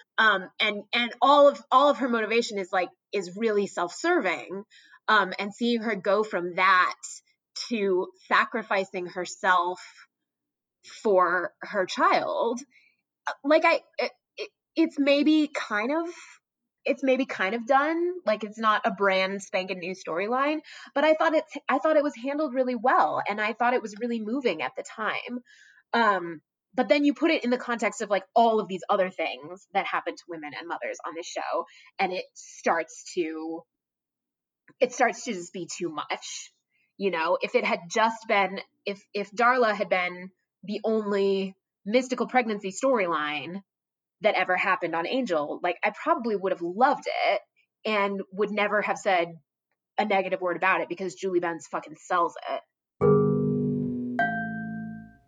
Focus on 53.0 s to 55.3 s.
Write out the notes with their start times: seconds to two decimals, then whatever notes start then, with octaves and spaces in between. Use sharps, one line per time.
53.01 F#2 B2 D3 G3 G#4 A#4 B4
54.19 A1 F5 G6